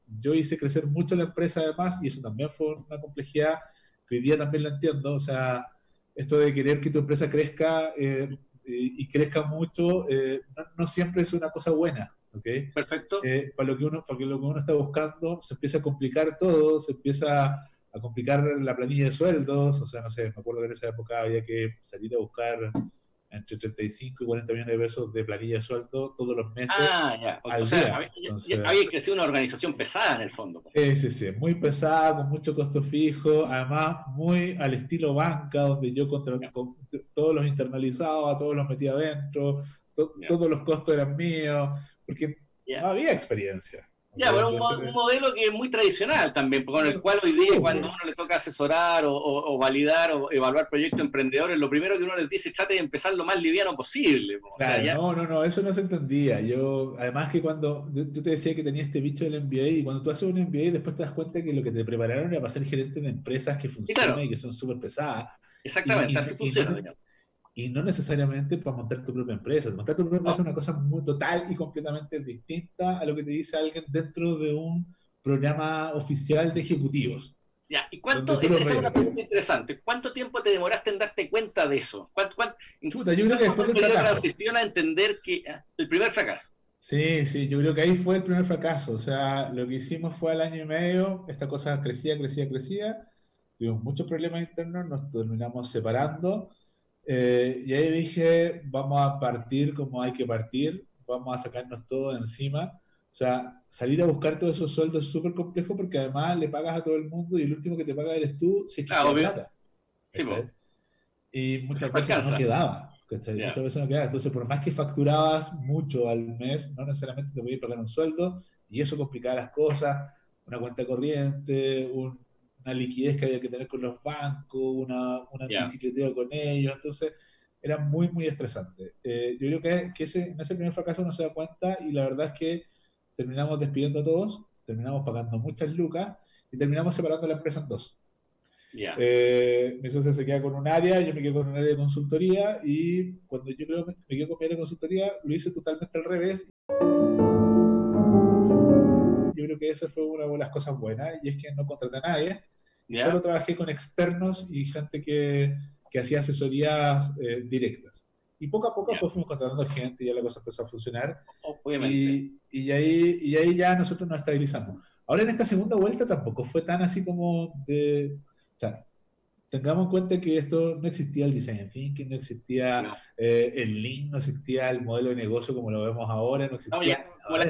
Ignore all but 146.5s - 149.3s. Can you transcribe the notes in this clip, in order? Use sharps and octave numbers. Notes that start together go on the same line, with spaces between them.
C#5
F3 D4 D5
A2
A1 A3 A4
A1
F3
A2
A1 G#3 G#4
A1 G3 G4
F3 G#3 G#4
C3 D4 D5
E2 C#4 C#5
E2
F3